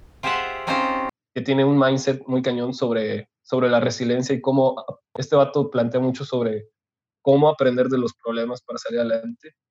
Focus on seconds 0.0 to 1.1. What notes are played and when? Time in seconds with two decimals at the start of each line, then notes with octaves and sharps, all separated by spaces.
0.23 F4 G4 G#4 C5 E5 F#5
0.67 C4 C#4 D#4 F4 G4 C5